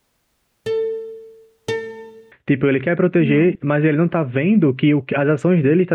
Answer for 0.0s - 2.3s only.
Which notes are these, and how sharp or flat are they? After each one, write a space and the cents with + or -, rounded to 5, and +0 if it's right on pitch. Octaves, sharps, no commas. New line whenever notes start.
A4 +25
A4 +35